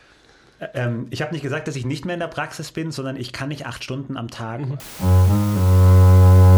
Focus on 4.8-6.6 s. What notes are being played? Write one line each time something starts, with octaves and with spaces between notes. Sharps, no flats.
F#2
G#2
F#2